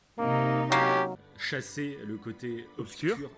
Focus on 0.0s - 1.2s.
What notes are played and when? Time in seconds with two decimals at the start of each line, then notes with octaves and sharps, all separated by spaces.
0.19 C3 A#3 D#4
0.72 F#3 A#3 C#4 G4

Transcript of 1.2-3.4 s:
chasser le côté obscur, Obscur.